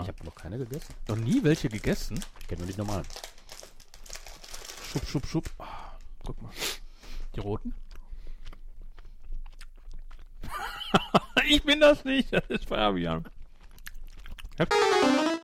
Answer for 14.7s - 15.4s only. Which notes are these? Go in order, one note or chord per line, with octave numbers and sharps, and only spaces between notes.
G#4 A#4
G4 A4
F#4 G#4
C4 D4
D#4
E4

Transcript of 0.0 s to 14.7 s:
Ich habe noch keine gegessen. noch nie welche gegessen. Ich kenne nur die normalen. Schub, schub, schub. Ah, guck mal. Die roten? ich bin das nicht, das ist Fabian. Das